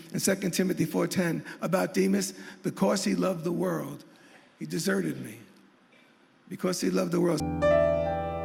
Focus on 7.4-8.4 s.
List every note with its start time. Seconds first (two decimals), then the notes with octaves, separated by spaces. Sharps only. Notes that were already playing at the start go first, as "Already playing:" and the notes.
Already playing: E2 D3 G5
7.62 D5
7.71 E5
8.06 G5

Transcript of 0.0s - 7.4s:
in 2 Timothy 4:10 about Demas, because he loved the world, he deserted me because he loved the world.